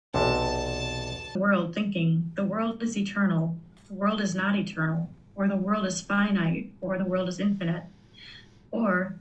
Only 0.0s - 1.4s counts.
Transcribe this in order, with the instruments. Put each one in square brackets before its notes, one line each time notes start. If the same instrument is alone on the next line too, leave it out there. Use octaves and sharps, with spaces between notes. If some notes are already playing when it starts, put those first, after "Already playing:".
[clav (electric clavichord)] B1 E2 C3 [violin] A5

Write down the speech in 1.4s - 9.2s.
world thinking the world is eternal, the world is not eternal, or the world is finite, or the world is infinite, or